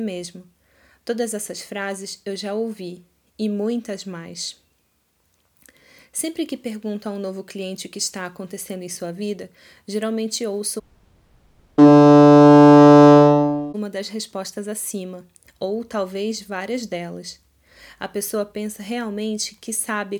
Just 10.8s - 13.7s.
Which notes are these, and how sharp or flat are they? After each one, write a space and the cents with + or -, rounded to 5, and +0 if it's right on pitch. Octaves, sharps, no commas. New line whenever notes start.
D3 -5